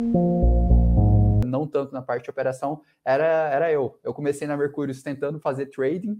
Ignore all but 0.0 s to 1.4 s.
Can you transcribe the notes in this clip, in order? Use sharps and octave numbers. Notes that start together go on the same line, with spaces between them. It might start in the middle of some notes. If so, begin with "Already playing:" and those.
Already playing: A#3
F3
A#1
A#1
G#2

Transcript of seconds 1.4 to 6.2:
não tanto na parte de operação, era, era eu. Eu comecei na Mercúrio tentando fazer trading,